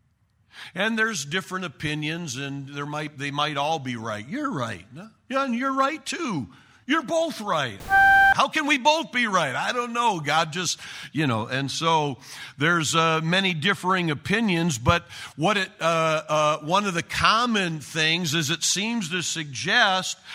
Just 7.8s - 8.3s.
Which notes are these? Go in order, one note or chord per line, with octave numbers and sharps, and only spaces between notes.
G5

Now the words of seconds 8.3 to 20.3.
How can we both be right? I don't know. God just, you know, and so there's uh, many differing opinions, but what it, uh, uh, one of the common things is it seems to suggest